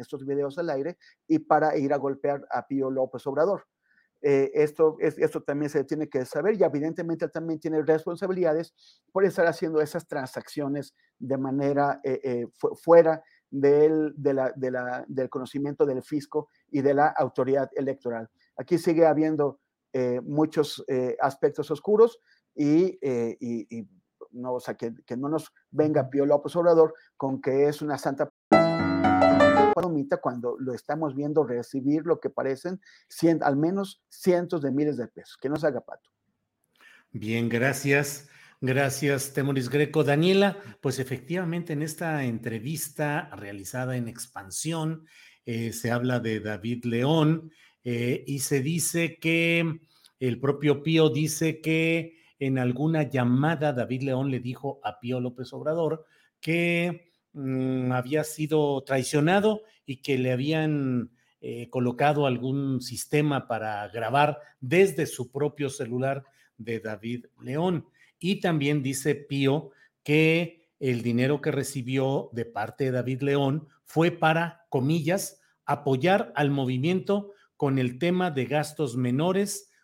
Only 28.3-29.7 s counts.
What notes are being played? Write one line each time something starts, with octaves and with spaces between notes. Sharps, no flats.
E3 E5
F#2
F#2 F#5
E5
G#1
D5
A3 G#4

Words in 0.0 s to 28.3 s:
estos videos al aire y para ir a golpear a Pío López Obrador. Eh, esto, esto también se tiene que saber y evidentemente también tiene responsabilidades por estar haciendo esas transacciones de manera eh, eh, fuera del, del conocimiento del fisco y de la autoridad electoral. Aquí sigue habiendo muchos aspectos oscuros y, no, o sea, que, no nos venga Pío López Obrador con que es una santa